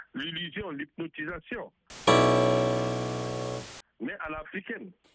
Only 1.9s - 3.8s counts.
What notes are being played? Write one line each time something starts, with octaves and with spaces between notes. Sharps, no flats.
B1 C#4 E4 D5